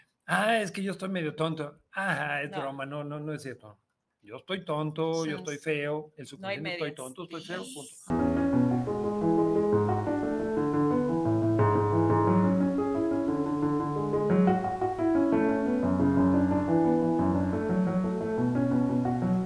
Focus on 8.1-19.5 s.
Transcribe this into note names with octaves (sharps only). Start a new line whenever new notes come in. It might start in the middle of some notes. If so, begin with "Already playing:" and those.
Already playing: E2
C#4
C#4
B2
F#4
G#3
G#3
E3
G#3
G#3
G#2
F#4
D4
A3
A3
D3
D3
B3
E3
A2
A2
G#2
G#2
E3
G#2
F#3
C#4
C#4
G#4
E4
C#4
D3
D3
D3
D3
G#3
G#3
F#3
F#4
F#4
F#4
E4
C#4
A3
C#4
B3
F#2
C#3
F#2
D4
D4
E3
B3
E3
F#2
D4
A3
F#3
F#3
A3
A3
B2
C#4
B2
B2
F#4
F#3